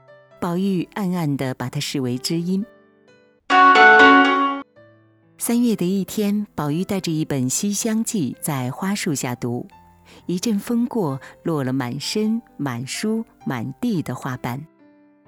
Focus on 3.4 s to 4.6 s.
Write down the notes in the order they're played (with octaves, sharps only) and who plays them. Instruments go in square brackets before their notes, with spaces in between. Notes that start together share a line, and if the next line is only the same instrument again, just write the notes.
[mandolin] C#4 F#4
A3 F#5
C#4 F#4
C#4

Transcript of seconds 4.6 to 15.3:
三月的一天，宝玉带着一本《西厢记》在花树下读，一阵风过，落了满身、满书、满地的花瓣。